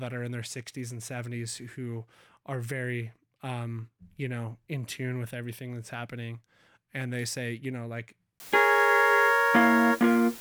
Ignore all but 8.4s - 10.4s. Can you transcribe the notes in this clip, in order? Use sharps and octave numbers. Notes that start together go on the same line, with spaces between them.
G#4 A#4 C#5
A#3 E4 F5
A#3 F4 A#4